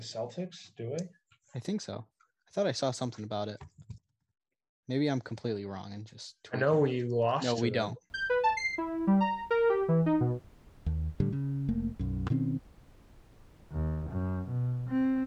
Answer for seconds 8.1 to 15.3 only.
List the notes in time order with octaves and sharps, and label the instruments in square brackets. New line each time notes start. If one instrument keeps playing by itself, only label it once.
[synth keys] G6
B4
A5
C7
E4
G3
A#5
A#4
G4
E3
D#4
B2
[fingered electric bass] D#2
A2 D3 G3
C#3
F1 A3 A#3
B1 F#2
B2 D#3 C4 C#4
[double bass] D#2
F#2
B2
C4